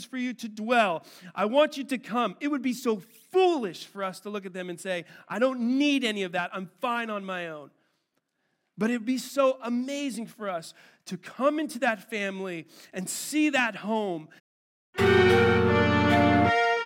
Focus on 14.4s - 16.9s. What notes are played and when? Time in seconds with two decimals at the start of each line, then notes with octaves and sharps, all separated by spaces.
14.98 F#2 A#2 A3 F#4 G4 F#5 G5
15.29 A#4
15.64 D4
16.10 F5
16.45 A#4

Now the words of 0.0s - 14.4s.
for you to dwell. I want you to come. It would be so foolish for us to look at them and say, I don't need any of that, I'm fine on my own. But it would be so amazing for us to come into that family and see that home